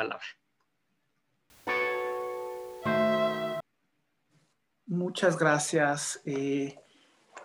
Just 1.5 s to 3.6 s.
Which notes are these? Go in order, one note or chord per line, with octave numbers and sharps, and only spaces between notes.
F#4 A4 B4 C#5 F#5
D#3 A3 F#4 C5 E5